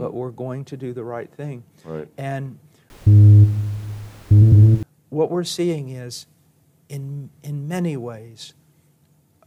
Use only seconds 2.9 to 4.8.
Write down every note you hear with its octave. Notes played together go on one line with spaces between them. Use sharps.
G#2
G#2
A2
G#2
A2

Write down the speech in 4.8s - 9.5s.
what we're seeing is, in, in many ways,